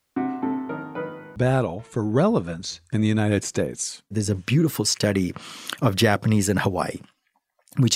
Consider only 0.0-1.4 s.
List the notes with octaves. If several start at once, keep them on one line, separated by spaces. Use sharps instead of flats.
C3 F#4
C3 A4
D#3 A#4
D#3 B4